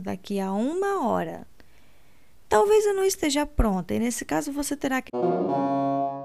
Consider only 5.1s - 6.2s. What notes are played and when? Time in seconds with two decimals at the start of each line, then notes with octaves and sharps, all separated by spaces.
5.13 B2
5.22 F3
5.31 F#2
5.39 G2
5.48 C#3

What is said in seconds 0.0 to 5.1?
daqui a uma hora. Talvez eu não esteja pronta, e nesse caso você terá que